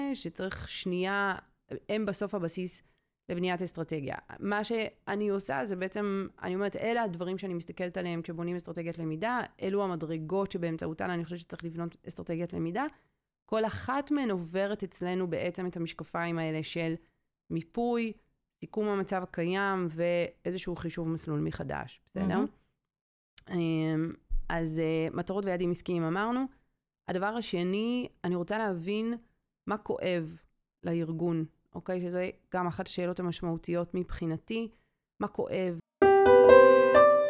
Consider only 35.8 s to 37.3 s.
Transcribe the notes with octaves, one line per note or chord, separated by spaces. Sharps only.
G4
B4
B4
C5
D5